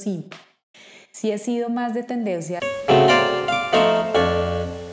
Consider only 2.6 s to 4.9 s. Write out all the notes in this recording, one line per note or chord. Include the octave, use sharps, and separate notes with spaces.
C#5
C#3 F#3 A3 C4
C5 D5 F5 G5 A#5 C6
F5 D6
F3 A3 D#4 C5 A#5 C#6
F2 D4 C#6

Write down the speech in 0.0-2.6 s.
simple. Si he sido más de tendencia